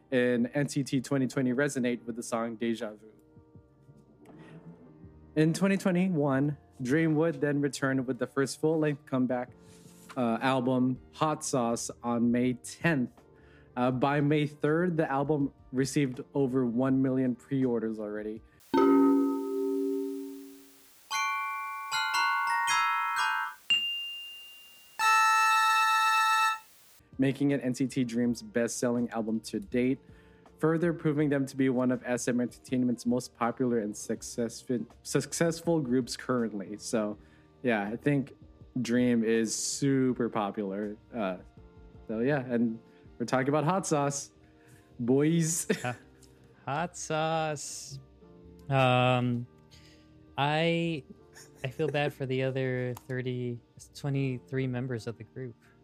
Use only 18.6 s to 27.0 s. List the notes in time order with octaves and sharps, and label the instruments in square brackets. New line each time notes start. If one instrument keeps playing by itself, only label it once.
[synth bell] C#4 G4
[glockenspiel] A5 C#6 F#6 C7 D7
A5 C6 F6 F#6 C7
A#5 B5 C#6 F#6 C7
A#5 A#6
B5 E6 G#6 C7 D#7 G7
A5 B5 D6 F#6 G6
F7
[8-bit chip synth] A5 E6 A#6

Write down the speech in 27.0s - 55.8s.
making it NCT Dream's best selling album to date, further proving them to be one of SM Entertainment's most popular and successful, successful groups currently. So, yeah, I think Dream is super popular. Uh, so yeah, and we're talking about hot sauce, boys. hot sauce. Um, I I feel bad for the other 30, 23 members of the group.